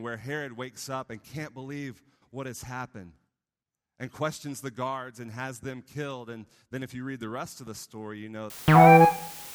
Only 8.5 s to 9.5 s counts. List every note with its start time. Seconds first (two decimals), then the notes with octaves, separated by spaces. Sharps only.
8.68 D#3
8.74 E3 F#5
8.86 G5
8.99 G#5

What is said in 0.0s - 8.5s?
where Herod wakes up and can't believe what has happened and questions the guards and has them killed. And then, if you read the rest of the story, you know